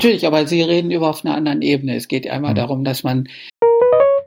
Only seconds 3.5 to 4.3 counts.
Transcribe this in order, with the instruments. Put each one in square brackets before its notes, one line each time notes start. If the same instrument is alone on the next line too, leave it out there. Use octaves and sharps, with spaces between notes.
[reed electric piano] A#4
B4
D#5
C#5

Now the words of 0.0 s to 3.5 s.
Natürlich, aber Sie reden über auf einer anderen Ebene. Es geht einmal mhm. darum, dass man